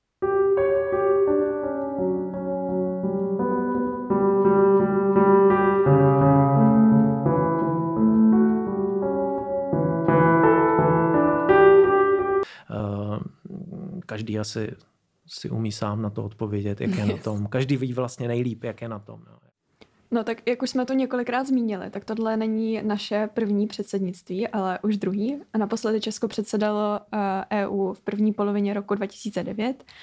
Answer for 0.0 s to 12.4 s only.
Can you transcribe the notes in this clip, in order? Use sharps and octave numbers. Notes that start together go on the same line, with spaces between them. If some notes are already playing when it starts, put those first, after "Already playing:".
G4
C#5
G4
D4
C#4
F#3
C#4
F#3
G3
B3
B3
G3
G3
G3
G3
G4
C#3
C#3
A3
C#3
E3
E3
A3
F#4
G3
C#4
C#4
E3
E3
A4
E3
D4
G4
G4
G4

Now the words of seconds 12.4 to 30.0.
Eh, každý asi si umí sám na to odpovědět, jak je na tom. Každý ví vlastně nejlíp, jak je na tom. No. Tak jak už jsme to několikrát zmínili, tak tohle není naše první předsednictví, ale už druhý. A naposledy Česko předsedalo EU eh, e v první polovině roku 2009